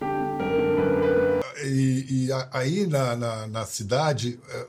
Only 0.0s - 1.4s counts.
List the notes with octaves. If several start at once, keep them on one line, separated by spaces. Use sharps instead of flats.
D3 G4
D3
F#2 A#4
D3
F#2 B4
A#3
B4
A#3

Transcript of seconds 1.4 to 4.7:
E, e aí na, na, na, cidade é,